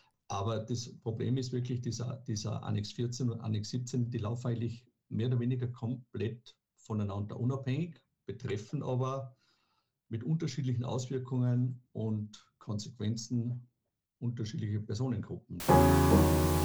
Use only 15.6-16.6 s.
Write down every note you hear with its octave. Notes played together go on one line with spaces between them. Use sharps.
E2 C#3 F#3 C#4 G#4
E2 D#3 F#3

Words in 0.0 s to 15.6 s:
Aber das Problem ist wirklich, dieser, dieser Annex 14 und Annex 17, die laufen eigentlich mehr oder weniger komplett voneinander unabhängig, betreffen aber mit unterschiedlichen Auswirkungen und Konsequenzen unterschiedliche Personengruppen.